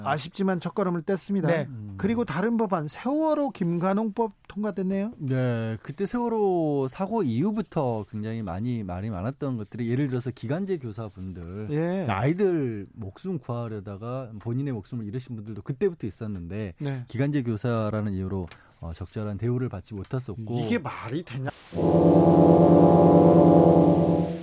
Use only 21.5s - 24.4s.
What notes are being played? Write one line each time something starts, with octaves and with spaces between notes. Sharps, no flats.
E2 G2 D3 E3 F3